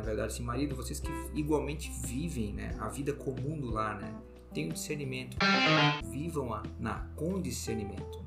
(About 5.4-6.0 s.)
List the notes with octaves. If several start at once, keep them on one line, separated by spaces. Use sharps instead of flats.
G3
C4
D#3
D3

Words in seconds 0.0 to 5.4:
verdade, assim, marido, vocês que igualmente vivem né, a vida comum do lar, né? Tenham discernimento,